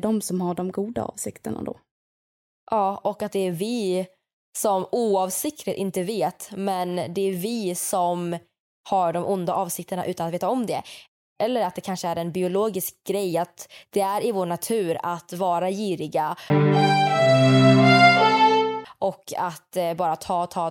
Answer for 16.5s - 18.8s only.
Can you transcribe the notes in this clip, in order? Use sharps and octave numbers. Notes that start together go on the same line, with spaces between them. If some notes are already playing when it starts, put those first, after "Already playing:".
Already playing: D3 G3
G5
C3 G3 E5
F5
A4